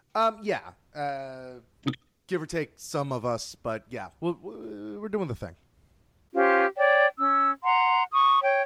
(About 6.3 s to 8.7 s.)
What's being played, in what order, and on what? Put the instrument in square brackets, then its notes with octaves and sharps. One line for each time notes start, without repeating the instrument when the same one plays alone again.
[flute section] C#4 F4 G4 C5
C#5 D5 G5
C#4 E6
F#5 A#5 C6
C#6 D#6
C#5 G5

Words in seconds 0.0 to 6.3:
Um, yeah, uh, give or take some of us, but yeah, we'll, we're doing the thing.